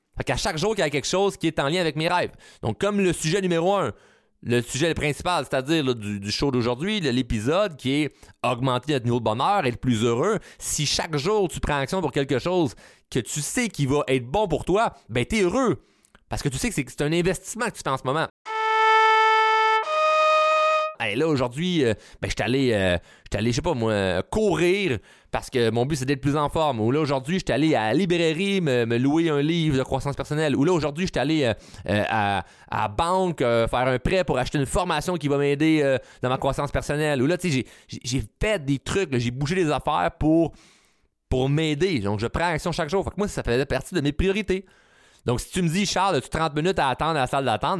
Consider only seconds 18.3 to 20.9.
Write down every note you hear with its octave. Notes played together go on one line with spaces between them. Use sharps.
A4
D#5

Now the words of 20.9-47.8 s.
Hey, là, aujourd'hui, euh, ben, je suis allé, euh, allé, je sais pas moi, courir parce que mon but c'est d'être plus en forme. Ou là, aujourd'hui, je suis allé à la librairie me, louer un livre de croissance personnelle. Ou là, aujourd'hui, je suis allé euh, à, à banque faire un prêt pour acheter une formation qui va m'aider dans ma croissance personnelle. Ou là, tu sais, j'ai fait des trucs, j'ai bougé des affaires pour, pour m'aider. Donc, je prends action chaque jour. Fait que moi, ça fait partie de mes priorités. Donc, si tu me dis, Charles, as-tu 30 minutes à attendre à la salle d'attente?